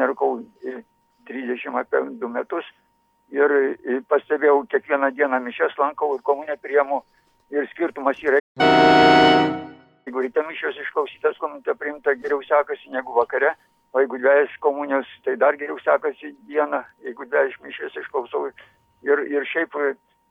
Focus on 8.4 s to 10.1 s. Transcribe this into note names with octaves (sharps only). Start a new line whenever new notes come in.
F#2 C3 D#3 E5 F#5